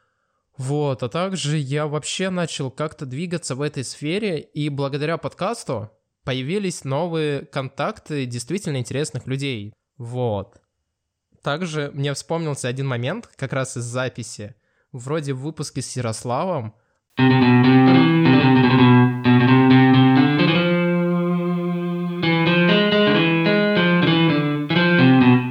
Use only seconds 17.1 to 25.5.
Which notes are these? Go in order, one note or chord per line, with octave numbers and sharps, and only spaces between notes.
C3
C3
B2
C3
F3
E3
C3
D3
C3
C3
B2
C3
B2
B2
B2
C3
C3
C3
D3
F3
E3
F3
E3
F3
G#3
G#3
D3
E3
G#3
F3
D3
E3
D3
E3
F3
C3
B2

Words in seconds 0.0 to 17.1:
Вот, а также я вообще начал как-то двигаться в этой сфере, и благодаря подкасту появились новые контакты действительно интересных людей. Вот. Также мне вспомнился один момент, как раз из записи. Вроде в выпуске с Ярославом